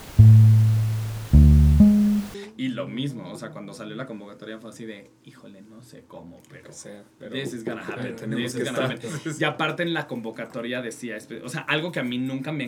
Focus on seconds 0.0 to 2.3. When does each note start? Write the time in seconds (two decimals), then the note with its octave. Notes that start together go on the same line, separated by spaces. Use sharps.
0.19 A2
1.33 D2
1.80 G#3